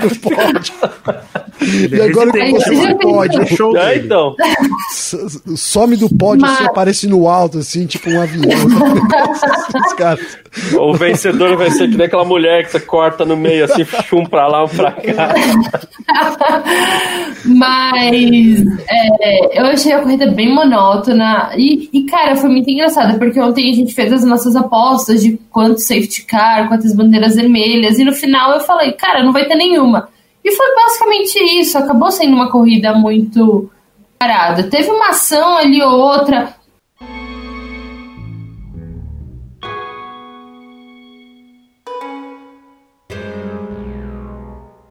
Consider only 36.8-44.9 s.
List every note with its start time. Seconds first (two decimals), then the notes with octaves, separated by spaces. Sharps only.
37.01 A#1 A3 B3 C4 C#5 A5 C#6 D#6
38.17 A1
38.57 G1
38.74 E2
38.88 D1
39.21 B1
39.63 B3 G#4 C#6
41.87 B4
42.01 C#4
43.10 F#2 G3 G#3 C5
43.71 B1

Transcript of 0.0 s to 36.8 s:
pode. E agora que você você já não pode. O show É, dele. então. S- Some do pódio, Mas- assim, aparece no alto, assim, tipo um avião. O vencedor vai ser que nem aquela mulher que você corta no meio, assim, um pra lá, um pra cá. Mas é, eu achei a corrida bem monótona. E, e, cara, foi muito engraçado, porque ontem a gente fez as nossas apostas de quanto safety car, quantas bandeiras vermelhas, e no final eu falei, cara, não vai ter nenhuma. E foi basicamente isso. Acabou sendo uma corrida muito parada. Teve uma ação ali ou outra.